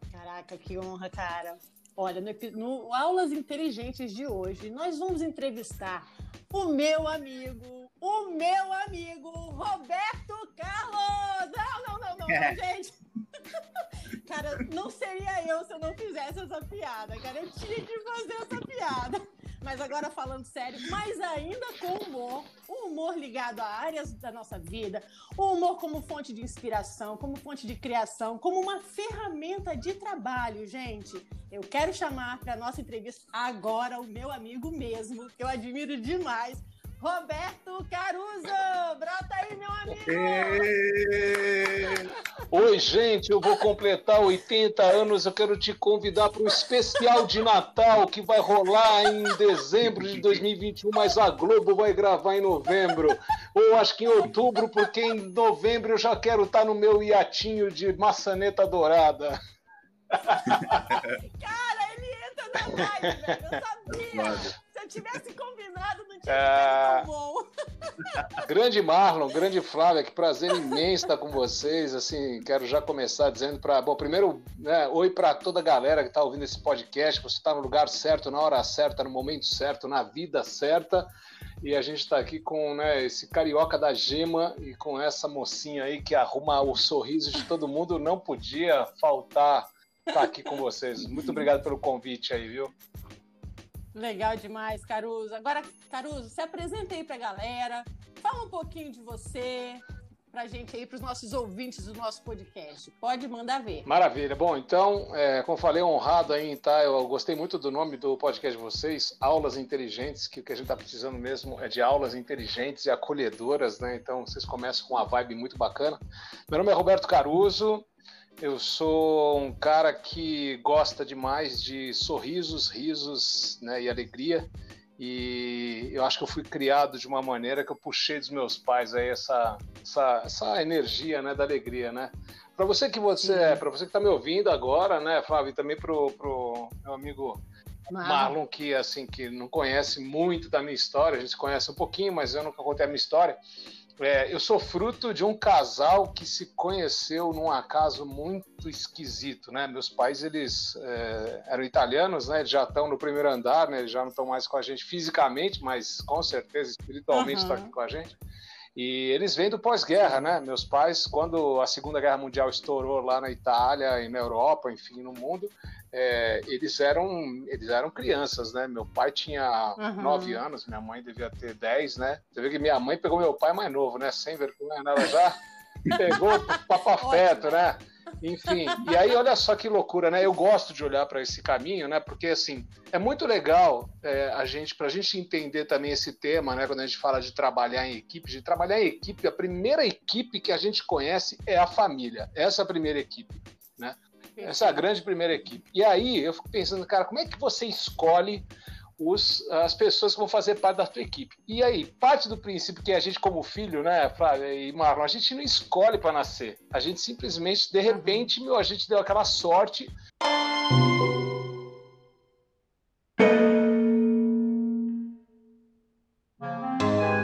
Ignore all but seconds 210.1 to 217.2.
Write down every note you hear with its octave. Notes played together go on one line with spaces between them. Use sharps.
A#3 D4 C6
C3 B3 F4
F#4 G4 B4
A#3 A4 B4 D#5
C#3 F3 A#3
C4
G#2
G4 B4 G#5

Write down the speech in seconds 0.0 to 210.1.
Caraca, que honra, cara. Olha, no, no, Aulas Inteligentes de hoje, nós vamos entrevistar o meu amigo, o meu amigo Roberto Carlos! Não, não, não, não, é. gente! Cara, não seria eu se eu não fizesse essa piada, cara. Eu tinha que fazer essa piada. Mas agora falando sério, mas ainda com humor, o humor ligado a áreas da nossa vida, o humor como fonte de inspiração, como fonte de criação, como uma ferramenta de trabalho, gente. Eu quero chamar para nossa entrevista agora o meu amigo mesmo, que eu admiro demais, Roberto Caruso! Brota aí, meu amigo! Oi, gente, eu vou completar 80 anos. Eu quero te convidar para um especial de Natal que vai rolar em dezembro de 2021, mas a Globo vai gravar em novembro. Ou acho que em outubro, porque em novembro eu já quero estar no meu iatinho de maçaneta dourada. Cara, ele entra na live, velho. Eu sabia eu tivesse combinado, não tinha é... tão bom. grande Marlon, grande Flávia, que prazer imenso estar com vocês. Assim, quero já começar dizendo para. Bom, primeiro, né, oi para toda a galera que está ouvindo esse podcast. Você está no lugar certo, na hora certa, no momento certo, na vida certa. E a gente está aqui com né, esse carioca da gema e com essa mocinha aí que arruma o sorriso de todo mundo. Não podia faltar estar aqui com vocês. Muito obrigado pelo convite aí, viu? Legal demais, Caruso. Agora, Caruso, se apresenta aí para a galera, fala um pouquinho de você, para a gente aí, para os nossos ouvintes do nosso podcast. Pode mandar ver. Maravilha. Bom, então, é, como falei, honrado aí, tá? Eu gostei muito do nome do podcast de vocês, Aulas Inteligentes, que o que a gente está precisando mesmo é de aulas inteligentes e acolhedoras, né? Então, vocês começam com uma vibe muito bacana. Meu nome é Roberto Caruso, eu sou um cara que gosta demais de sorrisos, risos né, e alegria. E eu acho que eu fui criado de uma maneira que eu puxei dos meus pais aí essa, essa, essa energia né, da alegria, né? Para você que você, para você que está me ouvindo agora, né, Flávio, e também pro, pro meu amigo Marlon, que assim que não conhece muito da minha história, a gente conhece um pouquinho, mas eu nunca contei a minha história. É, eu sou fruto de um casal que se conheceu num acaso muito esquisito, né? Meus pais, eles é, eram italianos, né? Eles já estão no primeiro andar, né? Eles já não estão mais com a gente fisicamente, mas com certeza espiritualmente uhum. estão aqui com a gente. E eles vêm do pós-guerra, né? Meus pais, quando a Segunda Guerra Mundial estourou lá na Itália e na Europa, enfim, no mundo, é, eles eram eles eram crianças, né? Meu pai tinha uhum. nove anos, minha mãe devia ter dez, né? Você vê que minha mãe pegou meu pai mais novo, né? Sem vergonha, né? ela já pegou papafeto, né? Enfim, e aí olha só que loucura, né? Eu gosto de olhar para esse caminho, né? Porque assim é muito legal é, a gente, para a gente entender também esse tema, né? Quando a gente fala de trabalhar em equipe, de trabalhar em equipe, a primeira equipe que a gente conhece é a família. Essa é a primeira equipe, né? Essa é a grande primeira equipe. E aí eu fico pensando, cara, como é que você escolhe os, as pessoas que vão fazer parte da tua equipe. E aí, parte do princípio que a gente, como filho, né, Flávia e Marlon, a gente não escolhe para nascer. A gente simplesmente, de repente, meu, a gente deu aquela sorte